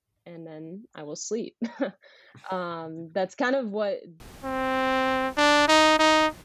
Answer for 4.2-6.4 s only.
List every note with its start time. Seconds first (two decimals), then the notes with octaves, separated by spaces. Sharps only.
4.44 C4
5.37 D4
5.68 D#4
5.99 D#4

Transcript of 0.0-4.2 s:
and then I will sleep. um, that's kind of what